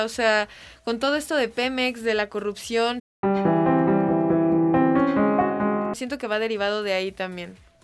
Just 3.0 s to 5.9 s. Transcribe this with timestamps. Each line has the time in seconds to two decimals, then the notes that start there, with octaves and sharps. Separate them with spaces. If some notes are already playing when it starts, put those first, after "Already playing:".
3.23 G3
3.45 E3
3.66 C4
3.87 G3
4.08 E3
4.30 E3
4.52 E3
4.74 C4
4.95 C#4
5.16 G#3
5.38 F#4
5.60 G#3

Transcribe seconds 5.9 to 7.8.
siento que va derivado de ahí también.